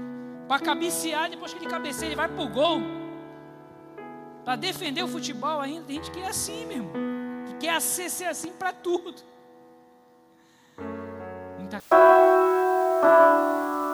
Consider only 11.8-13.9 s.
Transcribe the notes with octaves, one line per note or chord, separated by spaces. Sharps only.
E4 F#4 E5 G5
D4 E4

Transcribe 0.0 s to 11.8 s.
Para cabecear, depois que ele cabeceia, ele vai pro gol. Para defender o futebol ainda, tem gente que é assim mesmo. Que quer ser assim para tudo. Muita